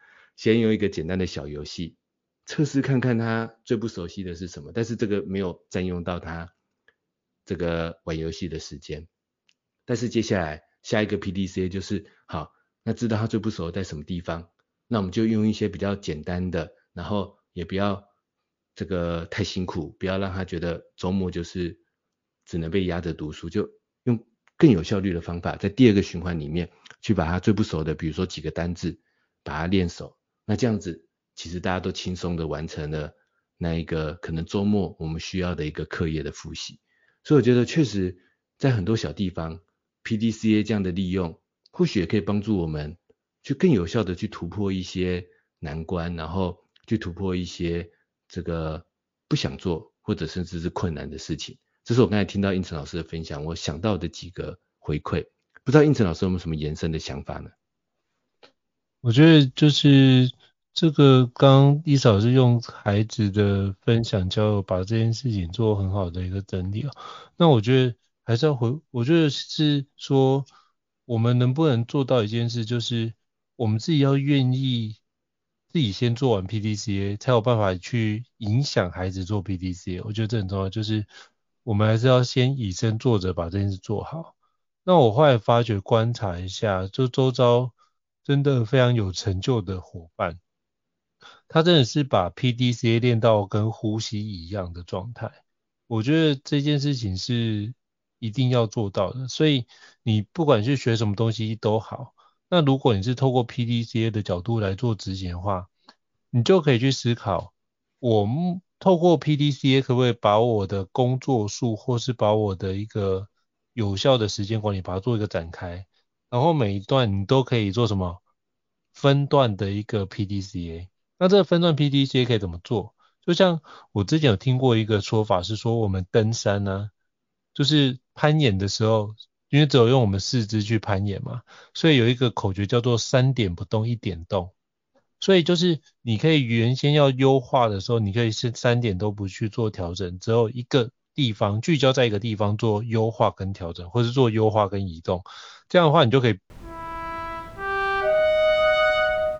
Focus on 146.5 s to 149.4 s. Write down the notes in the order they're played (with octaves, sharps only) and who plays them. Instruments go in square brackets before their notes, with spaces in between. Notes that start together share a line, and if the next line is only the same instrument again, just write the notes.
[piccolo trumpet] E4
G4
[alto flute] D#5 [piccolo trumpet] F#5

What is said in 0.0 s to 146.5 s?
先用一个简单的小游戏。测试看看他最不熟悉的是什么，但是这个没有占用到他这个玩游戏的时间。但是接下来下一个 PDCA 就是好，那知道他最不熟在什么地方，那我们就用一些比较简单的，然后也不要这个太辛苦，不要让他觉得周末就是只能被压着读书，就用更有效率的方法，在第二个循环里面去把他最不熟的，比如说几个单字，把它练熟。那这样子，其实大家都轻松的完成了那一个可能周末我们需要的一个课业的复习。所以我觉得确实在很多小地方，PDCA 这样的利用，或许也可以帮助我们 去更有效的去突破一些难关，然后去突破一些。这个不想做或者甚至是困难的事情，这是我刚才听到应成老师的分享，我想到的几个回馈，不知道应成老师有没有什么延伸的想法呢？我觉得就是这个刚一嫂是用孩子的分享教把这件事情做很好的一个整理啊。那我觉得还是要回，我觉得是说我们能不能做到一件事，就是我们自己要愿意。自己先做完 PDCA，才有办法去影响孩子做 PDCA。我觉得这很重要，就是我们还是要先以身作则，把这件事做好。那我后来发觉，观察一下，就周遭真的非常有成就的伙伴，他真的是把 PDCA 练到跟呼吸一样的状态。我觉得这件事情是一定要做到的。所以你不管去学什么东西都好。那如果你是透过 PDCA 的角度来做执行的话，你就可以去思考，我们透过 PDCA 可不可以把我的工作数，或是把我的一个 有效的时间管理，把它做一个展开，然后每一段你都可以做什么 分段的一个 PDCA。那这个分段 PDCA 可以怎么做？就像我之前有听过一个说法是说，我们登山呢、就是攀岩的时候。因为只有用我们四肢去攀岩嘛，所以有一个口诀叫做三点不动，一点动。所以就是你可以原先要优化的时候，你可以是三点都不去做调整，只有一个地方聚焦在一个地方做优化跟调整，或是做优化跟移动。这样的话，你就可以。